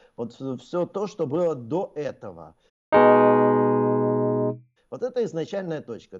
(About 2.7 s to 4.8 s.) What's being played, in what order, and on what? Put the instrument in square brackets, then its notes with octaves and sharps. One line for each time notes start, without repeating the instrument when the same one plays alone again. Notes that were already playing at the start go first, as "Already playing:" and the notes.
[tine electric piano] B2 G#3 D#4